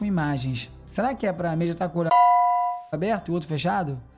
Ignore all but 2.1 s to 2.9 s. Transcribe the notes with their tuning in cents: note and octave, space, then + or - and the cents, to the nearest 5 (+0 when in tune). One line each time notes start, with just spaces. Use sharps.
F5 +35 B5 +0